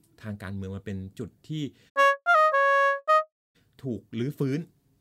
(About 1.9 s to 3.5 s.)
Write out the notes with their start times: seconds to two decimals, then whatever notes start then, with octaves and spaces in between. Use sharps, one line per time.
1.97 C#5
2.27 F5
2.35 D#5
2.53 C#5
3.08 D#5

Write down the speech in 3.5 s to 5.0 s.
ถูกรื้อฟื้น